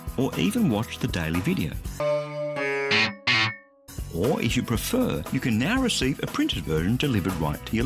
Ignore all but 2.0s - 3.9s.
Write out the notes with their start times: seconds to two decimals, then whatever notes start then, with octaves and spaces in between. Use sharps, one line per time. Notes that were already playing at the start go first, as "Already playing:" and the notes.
Already playing: D3
2.56 C#3
2.92 A2
3.28 B2
3.34 A2